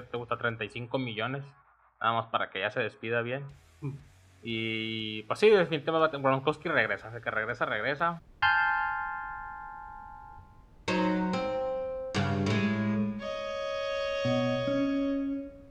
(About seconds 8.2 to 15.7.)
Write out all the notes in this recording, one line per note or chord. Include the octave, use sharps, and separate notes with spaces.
G#5 A5 C6 F6 G6
F#3 D#4 C5
C4
G2 C#3
A2 G#3
C#5 D#5
B2
C#4